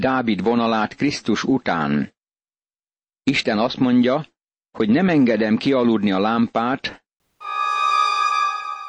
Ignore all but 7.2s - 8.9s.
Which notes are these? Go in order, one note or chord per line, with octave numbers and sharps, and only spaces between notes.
G5 G#5 D6 D#6